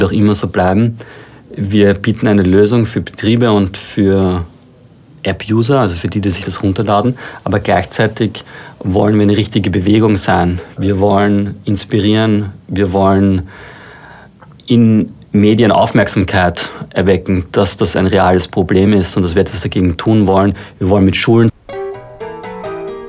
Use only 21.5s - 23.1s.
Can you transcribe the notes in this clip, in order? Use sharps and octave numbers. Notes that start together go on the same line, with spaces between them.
G4 C#5
B2
E3 A#3 A4
F#3 A4 B4
E3 G4 D#5
A#3